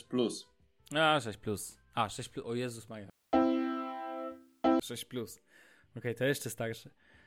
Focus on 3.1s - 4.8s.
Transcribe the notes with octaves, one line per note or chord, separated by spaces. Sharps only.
C4 E4
C4 E4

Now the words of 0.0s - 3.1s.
plus. A, 6 plus. A, 6 plus. O Jezus Maja,